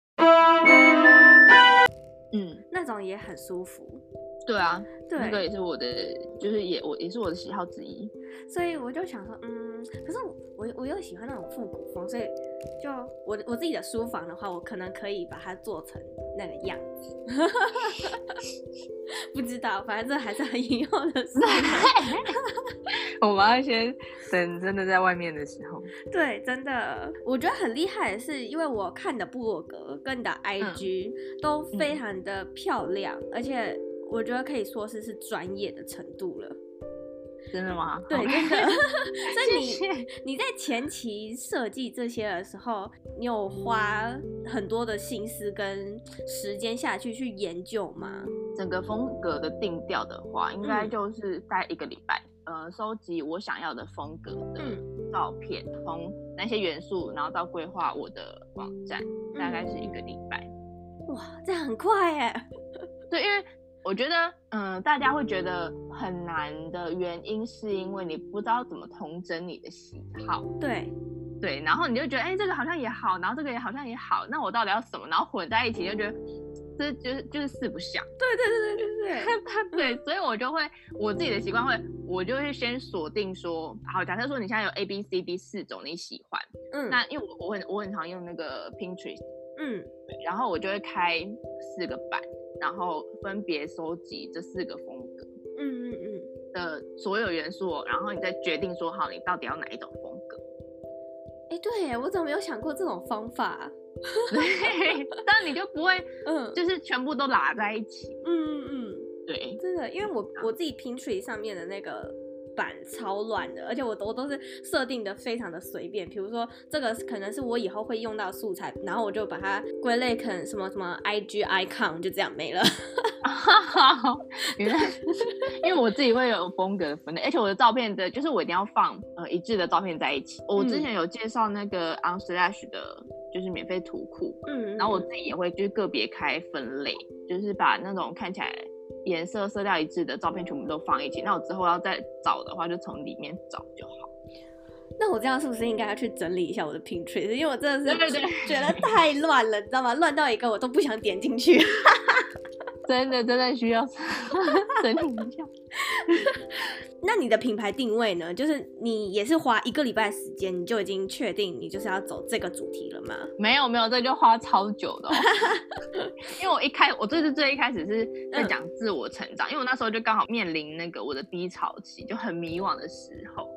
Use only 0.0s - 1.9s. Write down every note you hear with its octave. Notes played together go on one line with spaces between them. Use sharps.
E4
C4 D#4 E4 C#7
A6
B4 G5 B5